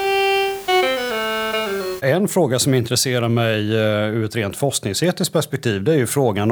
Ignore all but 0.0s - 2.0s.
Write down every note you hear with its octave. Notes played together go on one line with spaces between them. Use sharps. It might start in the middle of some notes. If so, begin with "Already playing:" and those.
Already playing: G4
F#4
C4
B3
A3
A3
G3
F#3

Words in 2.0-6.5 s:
en fråga som intresserar mig eh, ur ett rent forskningsetiskt perspektiv det är ju frågan